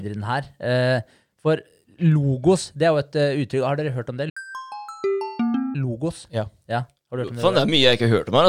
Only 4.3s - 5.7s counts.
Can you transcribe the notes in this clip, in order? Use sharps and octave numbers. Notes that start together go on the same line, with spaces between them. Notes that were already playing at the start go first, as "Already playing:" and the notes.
G6
C6
G#5
E6
G4
A5
A#3
C4